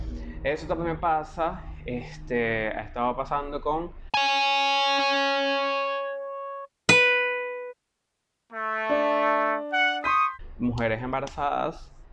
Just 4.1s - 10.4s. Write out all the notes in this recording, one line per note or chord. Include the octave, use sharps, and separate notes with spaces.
C#5 G#5
B4
A3
D4 D5
F#5
C6 C#6 D#6 G6 B6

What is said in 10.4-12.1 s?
mujeres embarazadas,